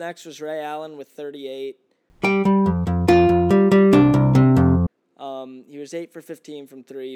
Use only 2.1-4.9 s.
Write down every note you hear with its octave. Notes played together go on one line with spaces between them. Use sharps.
G3 G5
G3
F2
F2
F2 F4
F2
G3
G3
C2 D4
C2
C3
F2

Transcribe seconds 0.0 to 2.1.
next was Ray Allen with 38.